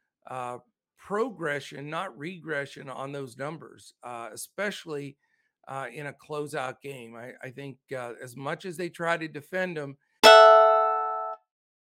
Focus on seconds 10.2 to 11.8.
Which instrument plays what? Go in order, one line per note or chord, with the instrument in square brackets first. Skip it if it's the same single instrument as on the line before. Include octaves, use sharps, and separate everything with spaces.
[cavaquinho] A4 E5 F#5